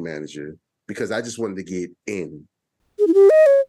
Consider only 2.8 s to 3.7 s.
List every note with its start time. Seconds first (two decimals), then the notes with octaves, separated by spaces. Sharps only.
2.99 G#4
3.07 E4
3.14 G4
3.30 D#5
3.46 C#5